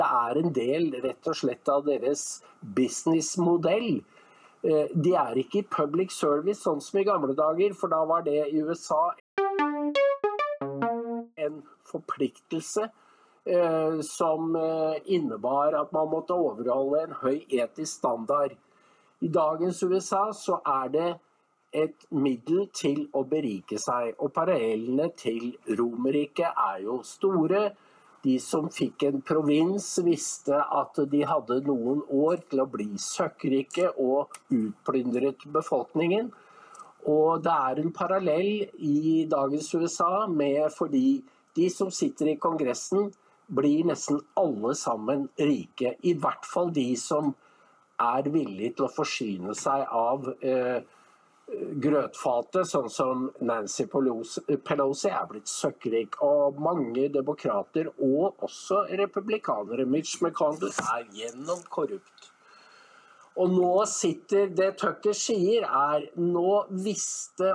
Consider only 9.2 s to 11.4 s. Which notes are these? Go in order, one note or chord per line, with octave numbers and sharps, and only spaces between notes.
G4
D4
C#5
G#4
D5
C#3
A#3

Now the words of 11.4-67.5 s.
en forpliktelse eh, som eh, innebar at man måtte overholde en høy etisk standard. I dagens USA så er det et middel til å berike seg, og parallellene til Romerriket er jo store. De som fikk en provins, visste at de hadde noen år til å bli søkkrike og utplyndret befolkningen. Og det er en parallell i dagens USA med fordi de som sitter i Kongressen, blir nesten alle sammen rike. I hvert fall de som er villige til å forsyne seg av eh, grøtfatet, sånn som Nancy Pelosi er blitt søkkrik. Og mange demokrater, og også republikanere, Mitch McConnell, er gjennom korrupt. Og nå sitter Det Tucker sier, er nå visste,